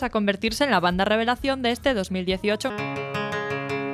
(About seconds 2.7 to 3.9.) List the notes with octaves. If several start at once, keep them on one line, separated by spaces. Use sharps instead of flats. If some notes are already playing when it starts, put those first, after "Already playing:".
Already playing: G#3
C#3
C#3
G#3
G#3
C#3
C#3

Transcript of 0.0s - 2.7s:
a convertirse en la banda revelación de este 2018